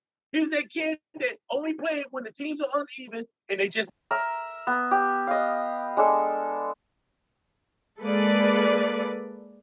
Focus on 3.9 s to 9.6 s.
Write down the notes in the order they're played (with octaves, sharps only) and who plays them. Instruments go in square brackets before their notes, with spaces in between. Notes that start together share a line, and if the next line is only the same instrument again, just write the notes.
[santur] A#4 E5
B3
G4
D#5 F5
G#3 D4 A4
[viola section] G#3 A#3 A4 B4 D5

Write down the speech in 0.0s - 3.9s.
He was that kid that only played when the teams are uneven and they just